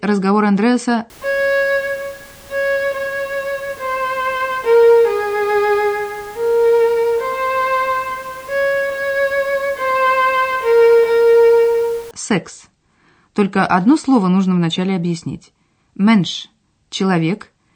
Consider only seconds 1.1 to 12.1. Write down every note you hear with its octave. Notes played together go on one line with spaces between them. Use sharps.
C#5
C#5
C#5
C5
A#4
G#4
A#4
C5
C#5
C#5
C5
A#4
A#4